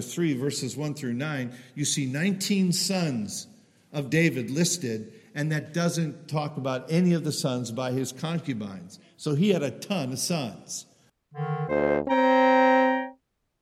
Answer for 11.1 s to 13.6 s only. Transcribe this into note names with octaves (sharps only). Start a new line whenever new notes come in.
D3 D#3
D2 C5
C4 C#5 G5 A#5